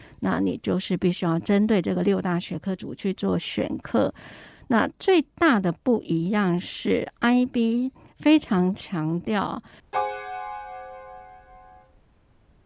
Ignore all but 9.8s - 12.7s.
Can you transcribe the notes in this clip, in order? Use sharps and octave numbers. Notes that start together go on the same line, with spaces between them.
G#4 C5 F#5 G#5 D6